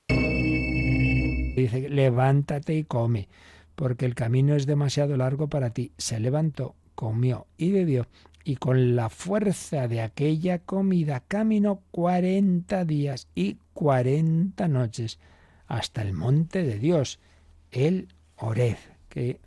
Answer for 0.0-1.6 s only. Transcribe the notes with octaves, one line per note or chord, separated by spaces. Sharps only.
B1 C3 D#3 C#7 E7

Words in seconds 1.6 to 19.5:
dice, levántate y come, porque el camino es demasiado largo para ti. Se levantó, comió y bebió, y con la fuerza de aquella comida caminó cuarenta días y cuarenta noches hasta el monte de Dios, el Orez. ¡Qué